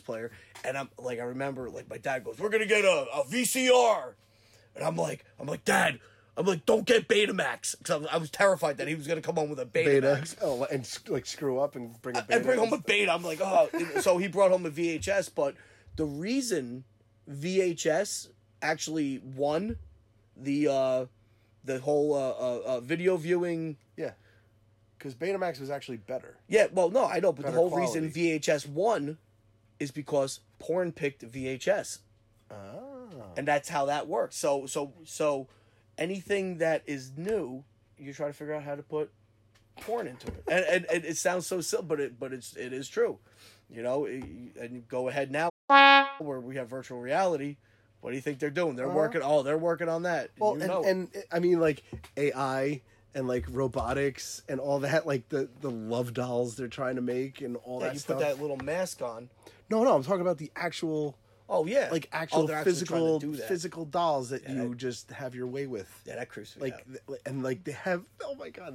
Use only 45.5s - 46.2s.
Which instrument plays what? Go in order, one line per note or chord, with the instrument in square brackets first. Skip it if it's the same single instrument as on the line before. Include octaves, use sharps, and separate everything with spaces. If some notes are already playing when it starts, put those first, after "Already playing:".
[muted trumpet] C#4